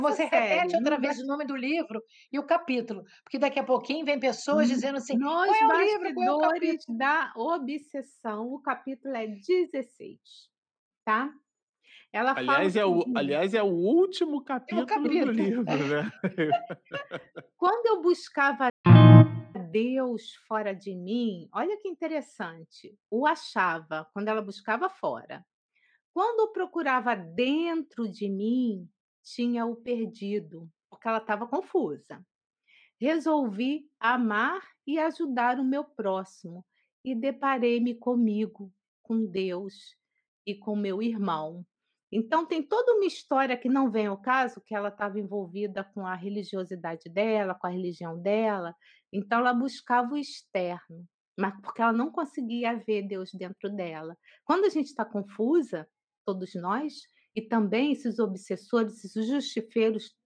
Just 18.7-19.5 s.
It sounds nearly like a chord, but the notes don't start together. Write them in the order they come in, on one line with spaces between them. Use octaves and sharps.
F3 A#2 E3 D#4